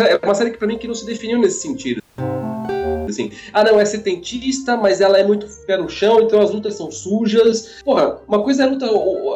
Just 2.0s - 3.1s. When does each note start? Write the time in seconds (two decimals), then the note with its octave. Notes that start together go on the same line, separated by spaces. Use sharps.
2.18 G#2 C3
2.42 A3
2.65 G4 F#5
2.82 D#2